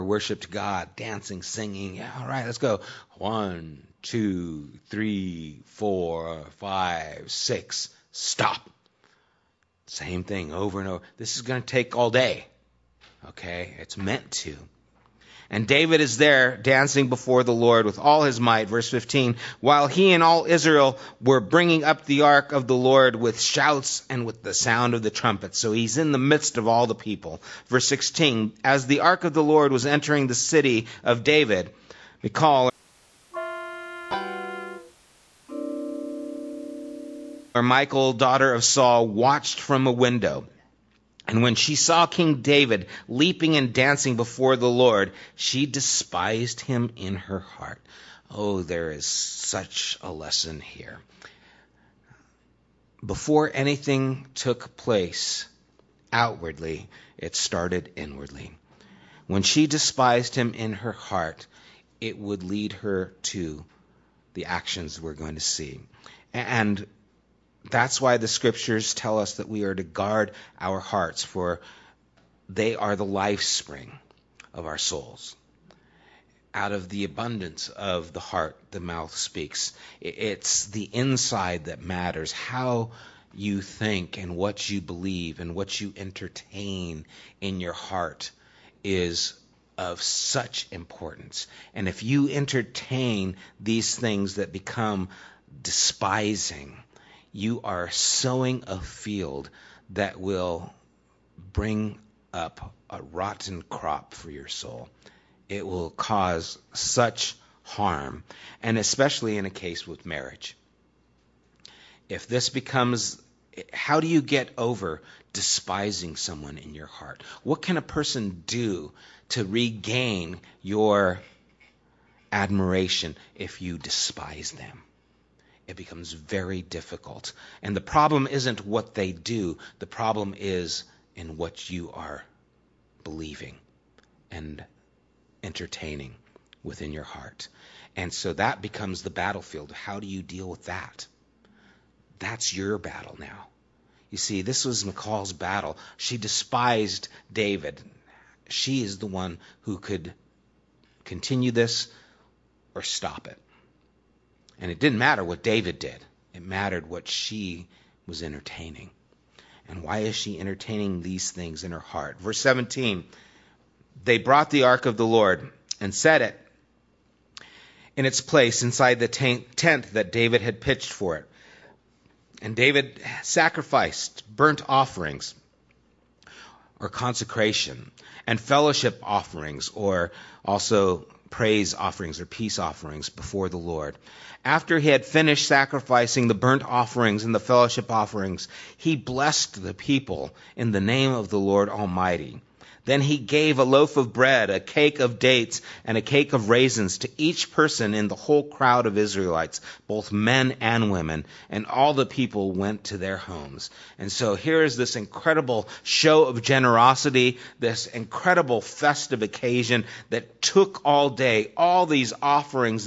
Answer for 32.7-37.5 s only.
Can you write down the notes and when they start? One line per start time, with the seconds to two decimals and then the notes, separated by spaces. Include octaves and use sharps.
33.34 F4 E5 C6 C#6
34.11 G3 E4 F#4 B4 F#5 G5
35.49 C4 D4 E4 A#4 C#5 D5